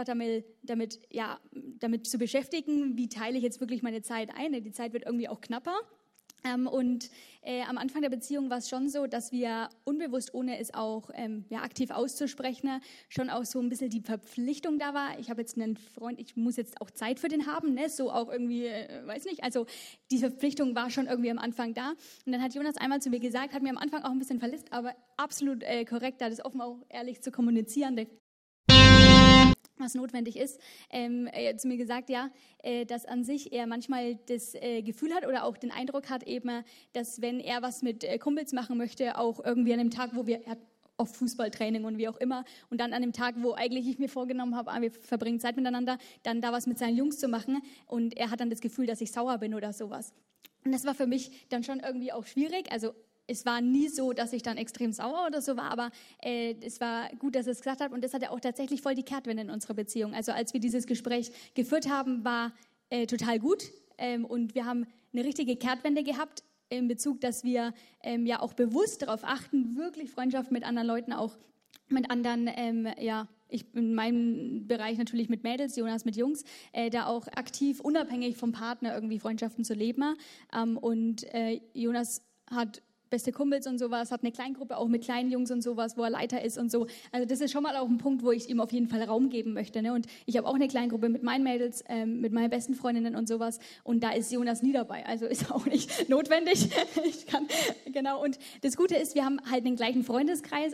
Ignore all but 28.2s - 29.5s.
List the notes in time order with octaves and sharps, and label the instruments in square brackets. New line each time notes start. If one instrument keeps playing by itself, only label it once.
[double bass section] G1 F2 [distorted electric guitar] C4